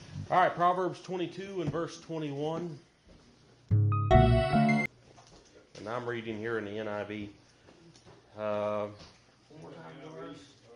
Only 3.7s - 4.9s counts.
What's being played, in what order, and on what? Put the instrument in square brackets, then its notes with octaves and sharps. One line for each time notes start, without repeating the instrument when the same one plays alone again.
[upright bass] G#2 C#3
[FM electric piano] D#6
[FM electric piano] B1 A#2 [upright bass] D3 G#3 [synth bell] F#4 E5 F#5
[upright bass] C#3
[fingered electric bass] D3 A3 [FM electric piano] F5
[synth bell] C7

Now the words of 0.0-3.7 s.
All right, Proverbs 22 and verse 21.